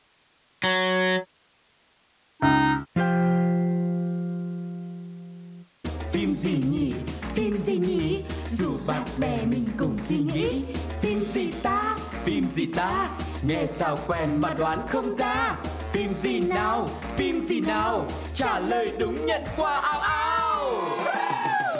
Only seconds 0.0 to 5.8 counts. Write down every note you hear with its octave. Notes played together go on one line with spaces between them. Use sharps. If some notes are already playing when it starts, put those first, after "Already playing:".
F#3
C#2 D#4
F3 F4 G4 C5 G5